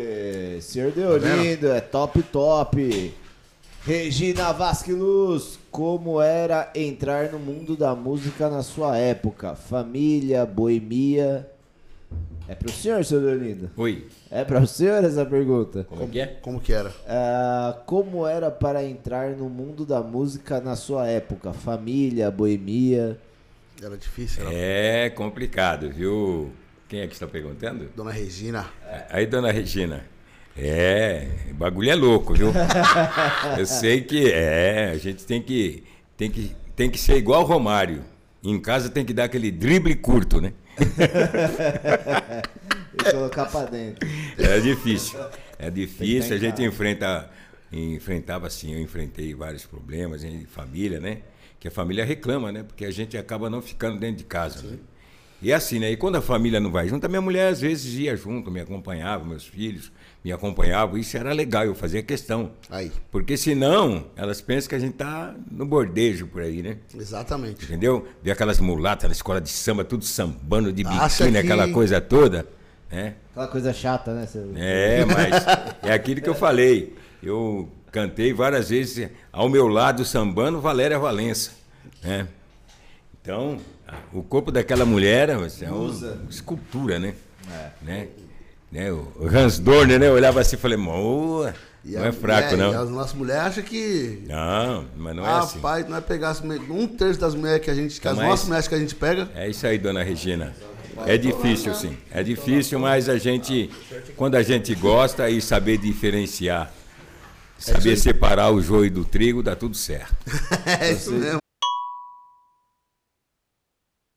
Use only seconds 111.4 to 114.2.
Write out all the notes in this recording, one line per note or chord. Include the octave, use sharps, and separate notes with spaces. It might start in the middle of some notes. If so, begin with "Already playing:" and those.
B5 C#6